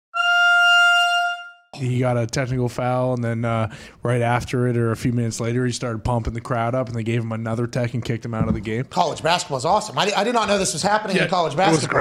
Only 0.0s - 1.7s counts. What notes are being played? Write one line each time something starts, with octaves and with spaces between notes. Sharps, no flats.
F5 F6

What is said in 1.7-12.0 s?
He got a technical foul, and then uh, right after it, or a few minutes later, he started pumping the crowd up, and they gave him another tech and kicked him out of the game. college basketball is awesome. I, I did not know this was happening in college it was basketball.